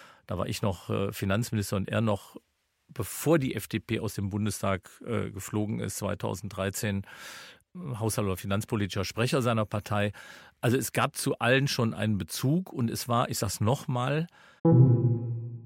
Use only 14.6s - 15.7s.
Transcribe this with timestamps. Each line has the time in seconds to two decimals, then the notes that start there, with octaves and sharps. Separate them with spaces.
14.65 E3
14.72 B2
14.79 C3
14.87 A#2